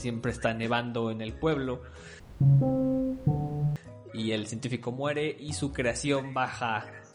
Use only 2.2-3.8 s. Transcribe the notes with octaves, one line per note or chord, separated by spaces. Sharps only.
C#3
C4
D3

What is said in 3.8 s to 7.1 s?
y el científico muere y su creación baja